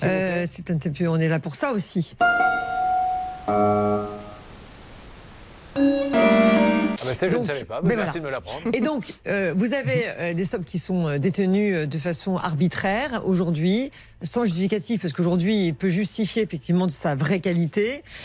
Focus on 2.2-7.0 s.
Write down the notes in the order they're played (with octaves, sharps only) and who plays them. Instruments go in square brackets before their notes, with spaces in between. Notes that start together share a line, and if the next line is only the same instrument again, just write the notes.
[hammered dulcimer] F5
F#5
G#2
[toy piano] C#4 D#4 [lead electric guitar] C#5
[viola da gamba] G3 A3 D4 [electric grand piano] A#3 [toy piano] F4 A4 A#4 [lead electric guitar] E5
[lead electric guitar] D#4 [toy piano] D5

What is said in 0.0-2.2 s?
Euh, c'est un petit peu, on est là pour ça aussi.